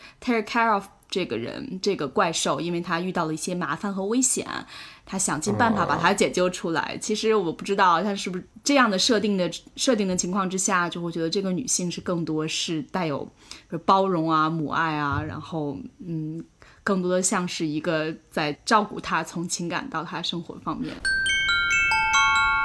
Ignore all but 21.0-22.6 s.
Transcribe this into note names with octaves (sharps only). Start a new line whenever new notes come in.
G6
C#7 G7
F6
C#7 E7
A5
C#6 F6 C#7
F6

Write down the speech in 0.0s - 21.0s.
take care of。这个人，这个怪兽，因为他遇到了一些麻烦和危险，他想尽办法把他解救出来。其实我不知道他是不是这样的设定的设定的情况之下，就会觉得这个女性是更多是带有包容啊、母爱啊，然后嗯。更多的像是一个在照顾他，从情感到他生活方面。